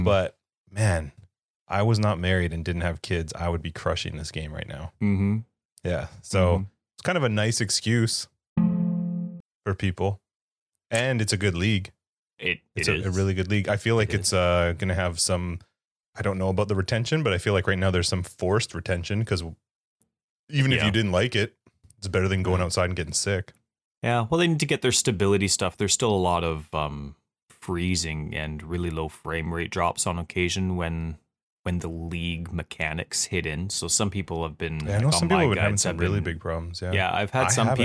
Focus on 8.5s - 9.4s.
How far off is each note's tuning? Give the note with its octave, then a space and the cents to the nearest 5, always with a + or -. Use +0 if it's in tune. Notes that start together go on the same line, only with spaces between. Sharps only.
F3 -10 G#3 +40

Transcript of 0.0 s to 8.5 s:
But man, I was not married and didn't have kids. I would be crushing this game right now. Mhm. Yeah. So Mhm. it's kind of a nice excuse